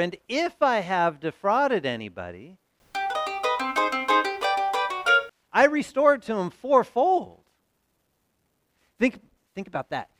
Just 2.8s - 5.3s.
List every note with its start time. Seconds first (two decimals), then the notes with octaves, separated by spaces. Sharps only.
2.95 G4
3.10 B4
3.15 D#5
3.27 G4
3.43 B4 D#5
3.59 C4
3.76 D#4 G#4 C5
3.92 C4
4.08 D#4 G#4 C5
4.25 G4
4.41 B4 D5 G5
4.57 G4
4.73 B4 D5 G5
4.90 F#4
5.06 A#4 C#5 F5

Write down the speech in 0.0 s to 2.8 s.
And if I have defrauded anybody,